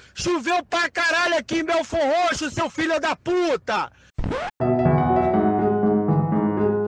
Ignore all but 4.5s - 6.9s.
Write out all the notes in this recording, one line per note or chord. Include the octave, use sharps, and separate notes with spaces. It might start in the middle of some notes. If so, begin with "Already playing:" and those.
B2 E5
E5
E2
F#5
F#3
E5
G#2 F#5
G#3
G#2
E3
G#2
G#3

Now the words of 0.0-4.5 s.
Choveu pra caralho aqui em Belfor Roxo, seu filho da puta!